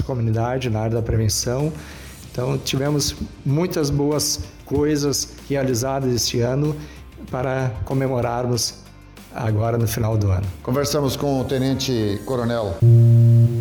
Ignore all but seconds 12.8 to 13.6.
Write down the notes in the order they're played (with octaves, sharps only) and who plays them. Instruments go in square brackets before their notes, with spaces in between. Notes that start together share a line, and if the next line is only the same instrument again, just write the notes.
[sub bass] A#2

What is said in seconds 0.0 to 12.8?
comunidade na área da prevenção. Então, tivemos muitas boas coisas realizadas este ano para comemorarmos agora no final do ano. Conversamos com o Tenente Coronel